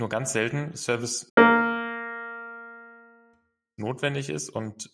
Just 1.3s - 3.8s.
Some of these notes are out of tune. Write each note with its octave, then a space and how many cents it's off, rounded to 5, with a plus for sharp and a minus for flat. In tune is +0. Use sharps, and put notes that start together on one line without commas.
A#3 -5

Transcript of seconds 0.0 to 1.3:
nur ganz selten Service